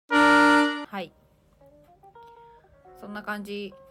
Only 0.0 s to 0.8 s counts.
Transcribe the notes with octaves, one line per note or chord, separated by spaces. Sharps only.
D4 A#4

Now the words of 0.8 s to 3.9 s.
はい。そんな感じ